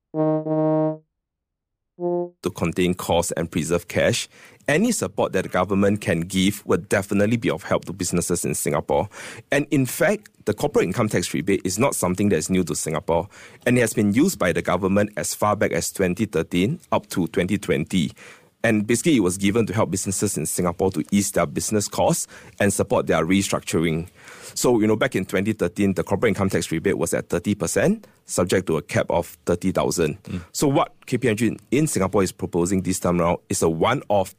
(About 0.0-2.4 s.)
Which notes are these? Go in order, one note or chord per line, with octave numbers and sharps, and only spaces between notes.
D#3
D#3
F3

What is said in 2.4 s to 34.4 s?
to contain costs and preserve cash, any support that the government can give would definitely be of help to businesses in Singapore. And in fact, the corporate income tax rebate is not something that is new to Singapore, and it has been used by the government as far back as 2013 up to 2020. And basically, it was given to help businesses in Singapore to ease their business costs and support their restructuring. So, you know, back in 2013, the corporate income tax rebate was at 30%, subject to a cap of 30,000. Hmm. So, what KPMG in- in Singapore is proposing this time around is a one off